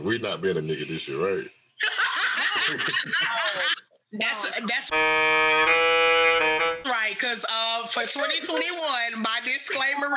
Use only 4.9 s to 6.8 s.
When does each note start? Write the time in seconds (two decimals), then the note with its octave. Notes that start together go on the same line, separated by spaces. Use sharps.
4.92 D#3
5.66 E3
6.40 D#3
6.59 E3